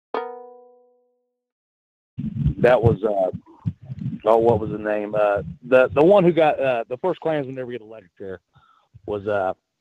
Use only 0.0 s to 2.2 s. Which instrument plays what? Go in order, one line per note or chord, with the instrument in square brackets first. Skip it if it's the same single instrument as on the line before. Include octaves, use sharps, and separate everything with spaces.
[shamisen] B3 A#4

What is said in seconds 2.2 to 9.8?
That was uh, oh, what was the name? Uh, the the one who got uh, the first Klansman to ever get elected there was uh,